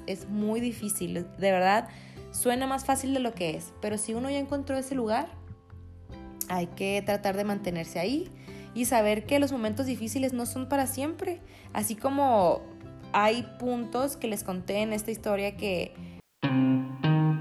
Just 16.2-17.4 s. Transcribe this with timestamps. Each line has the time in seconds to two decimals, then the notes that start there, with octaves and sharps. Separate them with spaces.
16.44 C#3
16.49 C3
17.04 D#3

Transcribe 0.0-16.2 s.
Es muy difícil, de verdad. Suena más fácil de lo que es, pero si uno ya encontró ese lugar, Hay que tratar de mantenerse ahí y saber que los momentos difíciles no son para siempre. Así como hay puntos que les conté en esta historia que